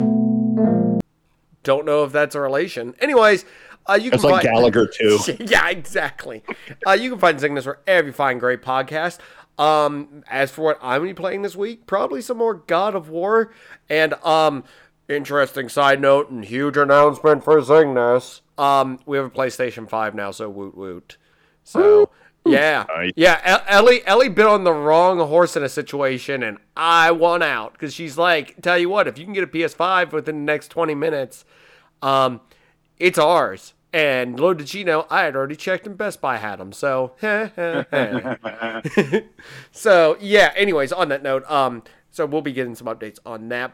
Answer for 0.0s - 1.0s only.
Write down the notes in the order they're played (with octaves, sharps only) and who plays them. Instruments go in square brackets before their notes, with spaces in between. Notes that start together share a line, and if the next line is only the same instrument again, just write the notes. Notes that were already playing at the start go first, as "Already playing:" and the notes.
Already playing: [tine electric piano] B2 A3 B3
A3
A#2 F3 G#3 A#3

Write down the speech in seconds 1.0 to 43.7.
Don't know if that's a relation. Anyways, uh, you It's can like find- Gallagher too. yeah, exactly. Uh, you can find Cygnus wherever you find great podcasts. Um, as for what I'm gonna be playing this week, probably some more God of War. And um, interesting side note and huge announcement for Cygnus. Um, we have a PlayStation 5 now, so woot woot. So yeah, Nice. yeah. Ellie Ellie bit on the wrong horse in a situation, and I won out because she's like, tell you what, if you can get a PS5 within the next 20 minutes, um, it's ours. And little did she know, I had already checked and Best Buy had them. So, so yeah. Anyways, on that note, um, so we'll be getting some updates on that.